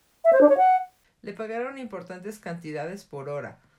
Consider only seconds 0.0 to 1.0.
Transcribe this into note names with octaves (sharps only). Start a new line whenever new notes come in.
E5
C5
D4
C#5
F#5